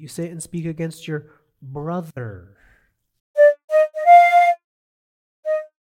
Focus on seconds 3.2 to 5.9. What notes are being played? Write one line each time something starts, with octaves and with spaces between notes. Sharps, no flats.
D5
D#5
D#5
F5
D#5